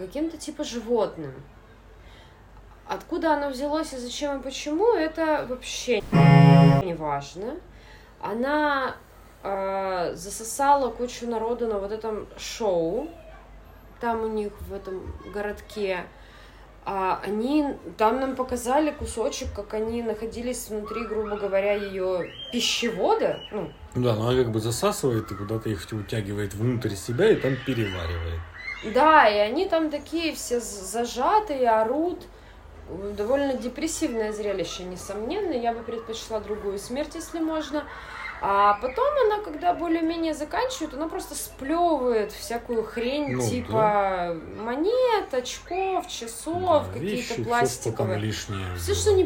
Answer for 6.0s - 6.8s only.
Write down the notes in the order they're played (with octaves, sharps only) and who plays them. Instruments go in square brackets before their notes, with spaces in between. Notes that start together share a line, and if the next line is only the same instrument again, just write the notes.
[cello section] C#3 [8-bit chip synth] E3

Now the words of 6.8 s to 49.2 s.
не важно. Она э, засосала кучу народу на вот этом шоу, там у них в этом городке а они там нам показали кусочек, как они находились внутри, грубо говоря, ее пищевода. Ну, да, но она как бы засасывает и куда-то их утягивает внутрь себя и там переваривает. Да, и они там такие все зажатые, орут. Довольно депрессивное зрелище, несомненно. Я бы предпочла другую смерть, если можно. А потом она, когда более-менее заканчивает, она просто сплевывает всякую хрень, ну, типа да. монет, очков, часов, да, какие-то пластиковые. Все, что, лишнее все что не